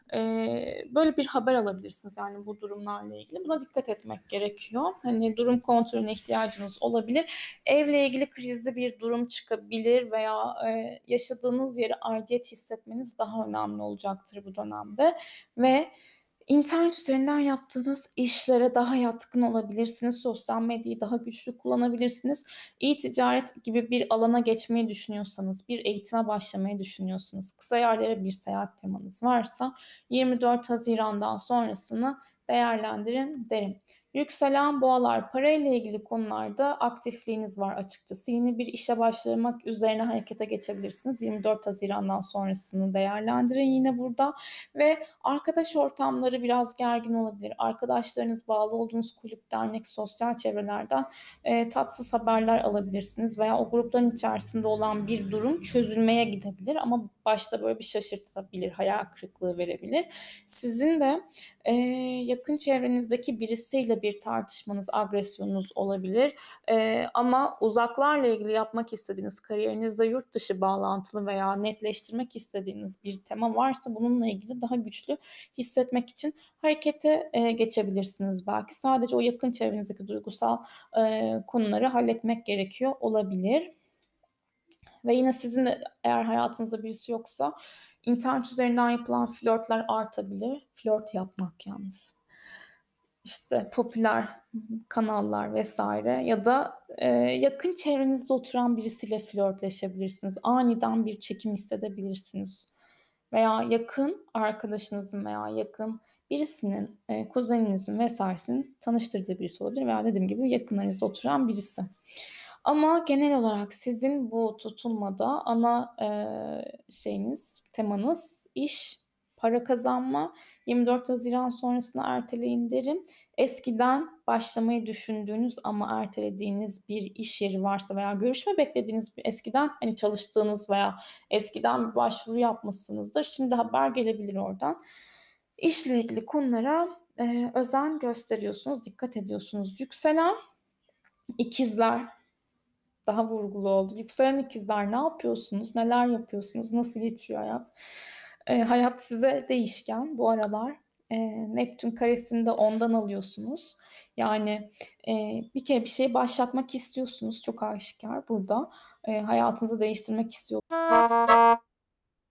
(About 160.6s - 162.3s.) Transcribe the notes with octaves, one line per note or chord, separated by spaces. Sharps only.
E4
A#3
A#3
A#3 C#5 E5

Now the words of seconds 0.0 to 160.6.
e, böyle bir haber alabilirsiniz. Yani bu durumlarla ilgili. Buna dikkat etmek gerekiyor. Hani durum kontrolüne ihtiyacınız olabilir. Evle ilgili krizli bir durum çıkabilir veya e, yaşadığınız yere aidiyet hissetmeniz daha önemli olacaktır bu dönemde ve internet üzerinden yaptığınız işlere daha yatkın olabilirsiniz. Sosyal medyayı daha güçlü kullanabilirsiniz. E-ticaret gibi bir alana geçmeyi düşünüyorsanız, bir eğitime başlamayı düşünüyorsanız, kısa yerlere bir seyahat temanız varsa 24 Haziran'dan sonrasını değerlendirin derim. Yükselen boğalar parayla ilgili konularda aktifliğiniz var açıkçası. Yeni bir işe başlamak üzerine harekete geçebilirsiniz. 24 Haziran'dan sonrasını değerlendirin yine burada. Ve arkadaş ortamları biraz gergin olabilir. Arkadaşlarınız bağlı olduğunuz kulüp, dernek, sosyal çevrelerden e, tatsız haberler alabilirsiniz. Veya o grupların içerisinde olan bir durum çözülmeye gidebilir. Ama başta böyle bir şaşırtabilir, hayal kırıklığı verebilir. Sizin de e, yakın çevrenizdeki birisiyle bir tartışmanız, agresyonunuz olabilir. E, ama uzaklarla ilgili yapmak istediğiniz, kariyerinizde yurt dışı bağlantılı veya netleştirmek istediğiniz bir tema varsa bununla ilgili daha güçlü hissetmek için harekete e, geçebilirsiniz belki. Sadece o yakın çevrenizdeki duygusal e, konuları halletmek gerekiyor olabilir. Ve yine sizin de eğer hayatınızda birisi yoksa internet üzerinden yapılan flörtler artabilir. Flört yapmak yalnız. İşte popüler kanallar vesaire ya da e, yakın çevrenizde oturan birisiyle flörtleşebilirsiniz. Aniden bir çekim hissedebilirsiniz. Veya yakın arkadaşınızın veya yakın birisinin, e, kuzeninizin vesairesinin tanıştırdığı birisi olabilir veya dediğim gibi yakınlarınızda oturan birisi. Ama genel olarak sizin bu tutulmada ana e, şeyiniz, temanız iş, para kazanma. 24 Haziran sonrasında erteleyin derim. Eskiden başlamayı düşündüğünüz ama ertelediğiniz bir iş yeri varsa veya görüşme beklediğiniz bir eskiden hani çalıştığınız veya eskiden bir başvuru yapmışsınızdır. Şimdi haber gelebilir oradan. İşle ilgili konulara e, özen gösteriyorsunuz, dikkat ediyorsunuz. Yükselen ikizler daha vurgulu oldu. Yükselen ikizler ne yapıyorsunuz? Neler yapıyorsunuz? Nasıl geçiyor hayat? E, hayat size değişken bu aralar. E, Neptün karesini de ondan alıyorsunuz. Yani e, bir kere bir şey başlatmak istiyorsunuz. Çok aşikar burada. E, hayatınızı değiştirmek istiyor